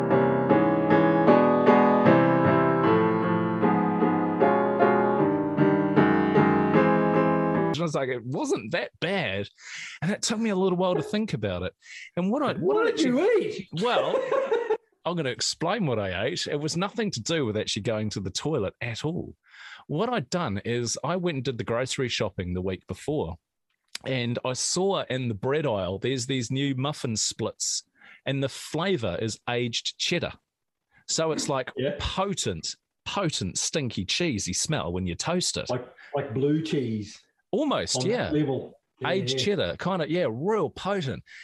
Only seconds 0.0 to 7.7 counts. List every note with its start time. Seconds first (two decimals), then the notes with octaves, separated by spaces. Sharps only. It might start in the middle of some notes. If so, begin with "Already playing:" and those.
Already playing: C3 E3 G3 A#3 C#4
0.10 C3 E3 G3 A#3 C#4
0.49 G#2 E3 G#3 C#4
0.88 G#2 E3 G#3 C#4
1.27 B2 G#3 B3 D4
1.66 B2 G#3 B3 D4
2.05 C3 E3 G3 C4 E4
2.44 C3 E3 G3 C4 E4
2.83 A2 F3 A3
3.22 A2 F3 A3
3.61 G#2 F3 G#3 B3
4.00 G#2 F3 G#3 B3
4.40 B2 G#3 C#4 F4
4.79 B2 G#3 C#4 F4
5.18 G2 D#3 G3
5.57 G2 D#3 G3
5.96 F#2 D#3 G#3
6.35 F#2 D#3 G#3
6.73 E3 G#3 C4
7.13 E3 G#3 C4
7.55 E3 G3